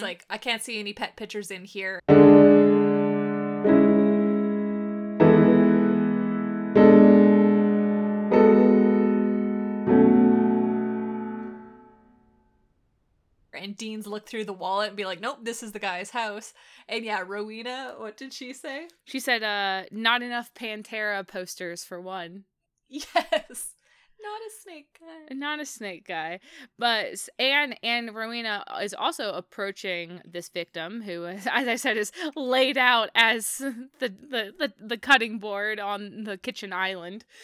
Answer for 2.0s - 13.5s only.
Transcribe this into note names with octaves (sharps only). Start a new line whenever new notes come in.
D3 G#3 D4 G#4
G#3 C#4 E4
E3 G#3 B3 E4 A4
B2 G#3 D4 A4
G#3 B3 F#4 A4
B2 F#3 A3 C#4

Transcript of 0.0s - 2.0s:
like, I can't see any pet pictures in here.